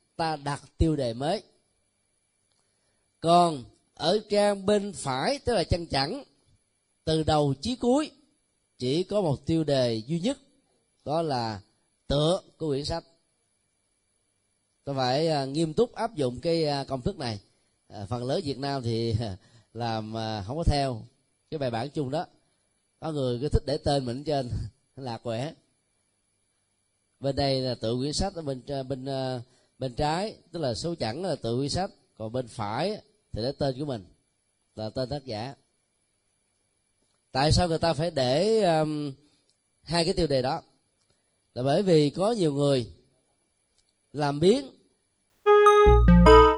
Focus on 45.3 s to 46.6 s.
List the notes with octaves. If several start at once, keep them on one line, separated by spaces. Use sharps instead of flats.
G#4
D#6
A#1
F3
D#4 A4 B5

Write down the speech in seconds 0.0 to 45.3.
ta đặt tiêu đề mới. Còn ở trang bên phải, tức là trang chẵn, từ đầu chí cuối, chỉ có một tiêu đề duy nhất, đó là tựa của quyển sách ta phải à, nghiêm túc áp dụng cái à, công thức này. À, phần lớn việt nam thì làm không có theo cái bài bản chung đó. Có người cứ thích để tên mình trên là quẻ. Bên đây là tự quyển sách ở bên bên bên trái tức là số chẵn là tự quyển sách. Còn bên phải thì để tên của mình là tên tác giả. Tại sao người ta phải để um, hai cái tiêu đề đó? Là bởi vì có nhiều người làm biến